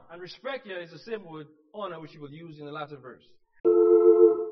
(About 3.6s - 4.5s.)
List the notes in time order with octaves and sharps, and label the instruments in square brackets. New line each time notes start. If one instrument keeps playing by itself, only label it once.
[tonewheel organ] F4 A4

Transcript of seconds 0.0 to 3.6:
And respect here is the same word honor which you will use in the latter verse.